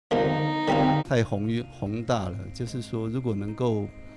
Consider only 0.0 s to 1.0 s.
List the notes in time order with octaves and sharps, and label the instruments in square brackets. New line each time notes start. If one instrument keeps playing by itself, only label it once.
[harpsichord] D#2 D3 F3 [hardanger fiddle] D#4
[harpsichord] D3 G3 C4 F4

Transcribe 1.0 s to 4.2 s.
太宏宏大了。就是说，如果能够